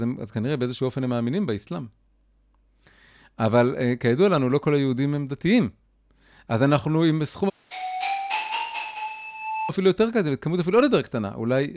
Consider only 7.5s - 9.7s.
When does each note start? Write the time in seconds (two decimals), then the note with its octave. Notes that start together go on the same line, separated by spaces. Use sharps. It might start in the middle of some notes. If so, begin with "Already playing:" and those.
7.72 F#5
8.01 G5
8.30 A5
8.52 A#5
8.74 A5
8.95 A5